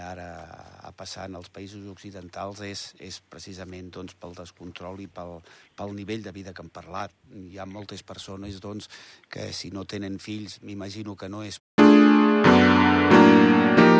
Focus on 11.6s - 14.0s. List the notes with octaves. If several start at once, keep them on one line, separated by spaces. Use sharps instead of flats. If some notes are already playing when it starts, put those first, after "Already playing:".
A3 D4 F4 G#4
F#2 D3 F#3 B3 D4
A2 F#3 A#3 D4
F3 A#3 D#4 G4